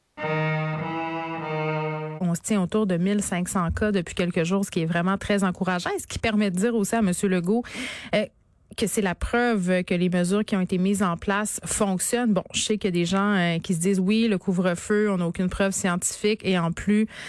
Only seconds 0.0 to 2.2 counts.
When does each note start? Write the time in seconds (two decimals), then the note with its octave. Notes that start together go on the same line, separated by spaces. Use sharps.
0.18 D#3
0.80 E3
1.40 D#3